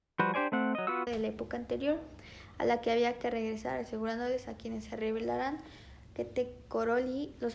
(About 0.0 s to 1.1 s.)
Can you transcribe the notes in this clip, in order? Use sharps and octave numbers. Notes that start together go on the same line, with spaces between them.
F3 G3 F#4 B4 C5
D4 G4 C5 D5 G#5
A3 C4 F#5
F#3 D#5
B3 F4 F#4 F#5 E6